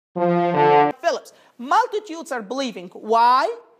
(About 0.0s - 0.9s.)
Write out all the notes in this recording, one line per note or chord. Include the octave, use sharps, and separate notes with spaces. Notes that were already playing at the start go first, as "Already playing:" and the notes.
F3
D3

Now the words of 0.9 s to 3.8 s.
Philip multitudes are believing. Why?